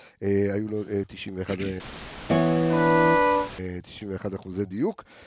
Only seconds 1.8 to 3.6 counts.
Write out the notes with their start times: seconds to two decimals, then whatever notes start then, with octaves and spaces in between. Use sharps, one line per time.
2.30 E3 B3 C#5
2.70 D4 B4